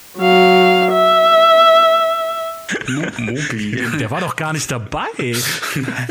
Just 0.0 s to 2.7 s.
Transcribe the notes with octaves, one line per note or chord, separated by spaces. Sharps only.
F#3 F5
E5